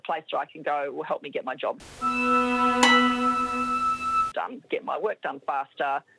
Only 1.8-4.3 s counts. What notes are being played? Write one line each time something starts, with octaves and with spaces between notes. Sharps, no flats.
B3 E6
B5